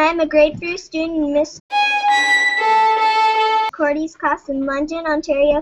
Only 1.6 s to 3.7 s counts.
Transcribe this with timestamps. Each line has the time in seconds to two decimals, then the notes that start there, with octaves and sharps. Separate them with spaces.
1.72 G#5
2.10 B6
2.59 A4
2.99 A4
3.38 A4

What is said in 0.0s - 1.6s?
I'm a grade 3 student in Miss